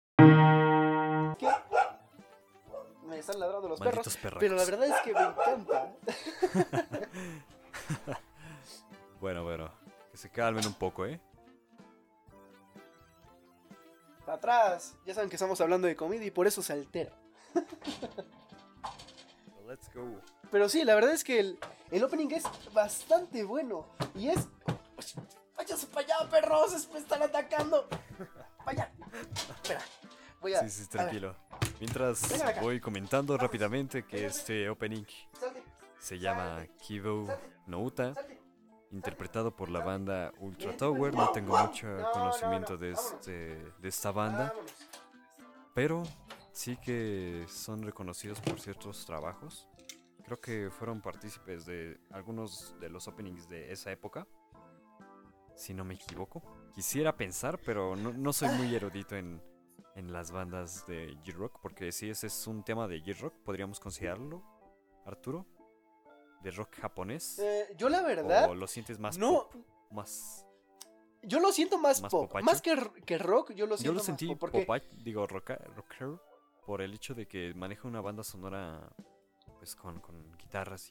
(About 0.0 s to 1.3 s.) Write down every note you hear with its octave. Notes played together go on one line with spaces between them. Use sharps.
D#3